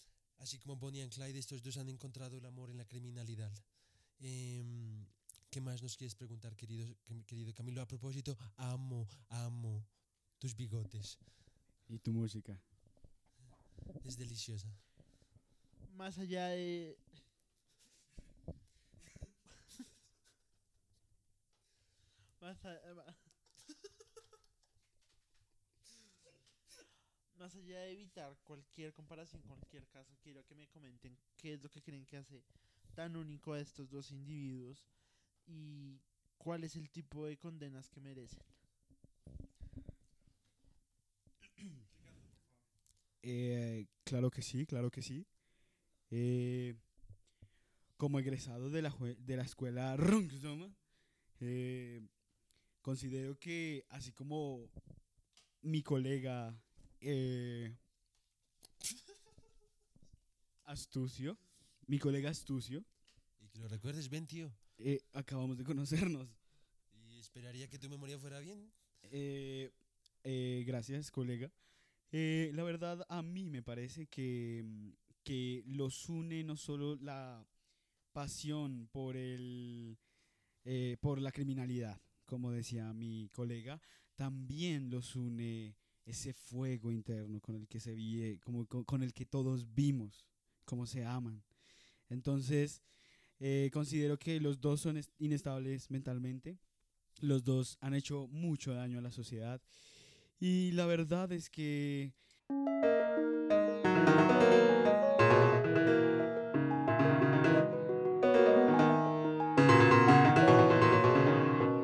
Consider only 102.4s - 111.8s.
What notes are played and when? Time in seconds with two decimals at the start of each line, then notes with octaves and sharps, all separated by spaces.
102.50 C#4
102.67 E5
102.83 A#3 D#5
103.00 A#4
103.17 D#4
103.33 D#4
103.50 G#3 D#5
103.68 A#4
103.84 F#3 D#4
103.95 E3
104.00 D#4
104.07 D#3
104.18 F#3 E5
104.29 B3
104.35 C#5
104.40 A#3
104.52 A#3 F#4
104.69 G#5
104.85 G#3 G#5
105.02 C#5
105.19 A#2 G#4
105.30 B2
105.36 G#4
105.42 B2
105.52 E5
105.64 E3
105.69 A#4
105.76 E3
105.87 A#3 F#4
106.04 G#5
106.20 E5
106.37 A#4
106.54 C#3 D#4
106.71 G#5
106.88 A#2 E5
106.99 C#3
107.05 D#3 A#4
107.21 C#3 F#4
107.33 D#3 F#4
107.44 E3
107.55 G#3 D#5
107.73 B4
107.89 F#4
108.05 F#4
108.23 B3 C#5
108.34 A#3
108.39 F#4
108.46 G#3
108.56 B3
108.68 D#3
108.74 G#5
108.79 D#3
108.90 E5
109.07 A#4
109.24 D#4
109.40 G#5
109.57 C#3 B4
109.69 A#2
109.74 F#4
109.80 A#2
109.91 A#2 B3
110.08 C#3 F#5
110.25 D#3 F#5
110.36 E3
110.42 C#5
110.48 B2
110.58 B2 F#4
110.70 A#2
110.76 F#4
110.82 A#2
110.92 A#2 C#5
111.04 B2
111.09 G#4
111.15 C#3
111.26 D#3 C#4
111.43 C#4
111.60 B2 A#4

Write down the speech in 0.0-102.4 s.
así como Bonnie and Clyde, estos dos han encontrado el amor en la criminalidad. Em, ¿Qué más nos quieres preguntar, querido, querido Camilo? A propósito, amo, amo tus bigotes. ¿Y tu música? Es deliciosa. Más allá de... Más, a- ma- Más allá de evitar cualquier comparación, cualquier caso, quiero que me comenten qué es lo que creen que hace tan único a estos dos individuos y cuál es el tipo de condenas que merecen. Eh, claro que sí, claro que sí. Eh, como egresado de la, de la escuela Rungsoma, eh, considero que así como mi colega eh, Astucio, mi colega Astucio, Y que lo recuerdes bien, tío. acabamos de conocernos. Y esperaría que tu memoria fuera bien. Eh, eh, gracias, colega. Eh, la verdad, a mí me parece que, mm, que los une no solo la pasión por el eh, por la criminalidad, como decía mi colega, también los une ese fuego interno con el que se vie, como, con, con el que todos vimos cómo se aman. Entonces, eh, considero que los dos son est- inestables mentalmente. Los dos han hecho mucho daño a la sociedad. Y la verdad es que